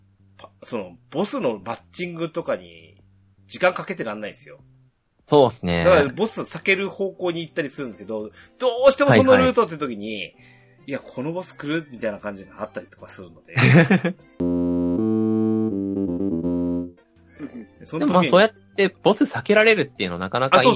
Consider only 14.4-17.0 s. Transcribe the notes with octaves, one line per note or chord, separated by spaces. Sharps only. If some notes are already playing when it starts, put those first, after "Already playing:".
Already playing: F2
A2
G2
G2
F2
G2
E2
F2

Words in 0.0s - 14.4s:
パその、ボスのマッチングとかに、時間かけてらんないんですよ。そうですねだ。から、ボス避ける方向に行ったりするんですけど、どうしてもそのルートって時に、いや、このボス来る？みたいな感じがあったりとかするので、